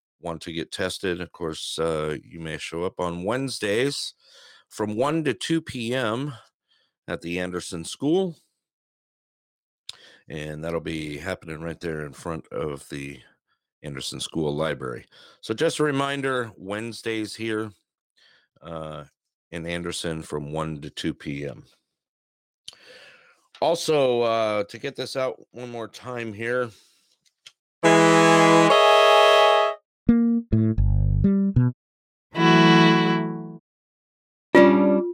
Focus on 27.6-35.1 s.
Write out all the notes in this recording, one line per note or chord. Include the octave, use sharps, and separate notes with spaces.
E3 G#3
G#4 A#4 C#5 D#5 E5 G#5
A#3
A2
G1
G3
B2
E3 F#3 A3 E4 F#4
G3 C#4 D4 F4